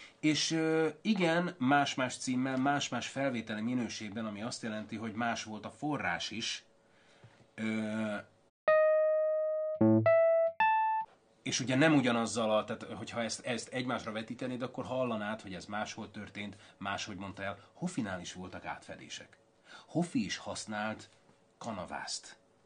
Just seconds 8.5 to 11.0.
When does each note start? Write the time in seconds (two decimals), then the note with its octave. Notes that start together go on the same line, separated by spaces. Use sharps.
8.68 D#5
9.81 A2
10.06 E5
10.60 A5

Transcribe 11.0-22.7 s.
és ugye nem ugyanazzal, a, tehát hogyha ezt, ezt egymásra vetítenéd, akkor hallanád, hogy ez máshol történt, máshogy mondta el. Hoffinál is voltak átfedések. Hoffi is használt kanavászt.